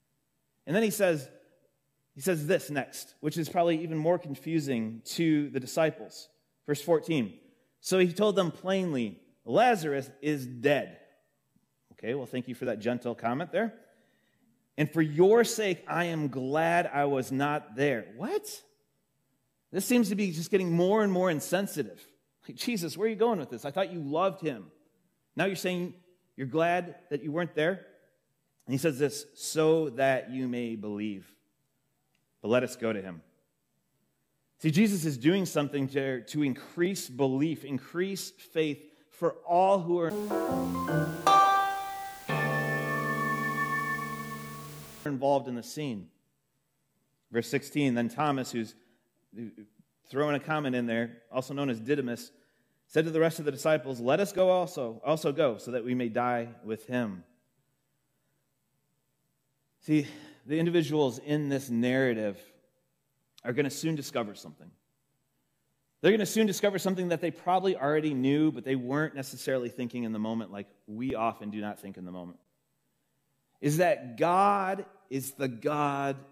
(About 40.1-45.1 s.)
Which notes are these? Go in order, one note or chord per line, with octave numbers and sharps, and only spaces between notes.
G#3
E4 F#4 A#4 C#5
F2 C4
C6
D#3 E3 D4 F4 F#6 G6
G4
D2 A3 A#3 G4 C#6 A6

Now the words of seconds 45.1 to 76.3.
involved in the scene. Verse 16, then Thomas, who's throwing a comment in there, also known as Didymus, said to the rest of the disciples, Let us go also, also go, so that we may die with him. See, the individuals in this narrative are going to soon discover something. They're going to soon discover something that they probably already knew, but they weren't necessarily thinking in the moment, like we often do not think in the moment. Is that God is the God